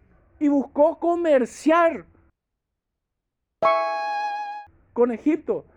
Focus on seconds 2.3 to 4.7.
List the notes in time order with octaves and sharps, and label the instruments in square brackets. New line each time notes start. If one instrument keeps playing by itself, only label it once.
[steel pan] E5 C#6 [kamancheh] G#5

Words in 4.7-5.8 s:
con Egipto.